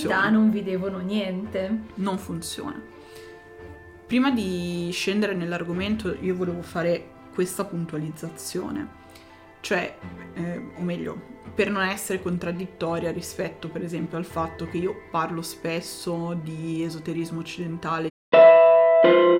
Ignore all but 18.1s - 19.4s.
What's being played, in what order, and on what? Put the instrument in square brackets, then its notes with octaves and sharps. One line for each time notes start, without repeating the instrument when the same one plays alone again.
[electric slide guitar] B4 E5
F4 B4 C5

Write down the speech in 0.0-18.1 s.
funziona. non vi devono niente. Non funziona. Prima di scendere nell'argomento io volevo fare questa puntualizzazione cioè, eh, o meglio, per non essere contraddittoria rispetto per esempio al fatto che io parlo spesso di esoterismo occidentale,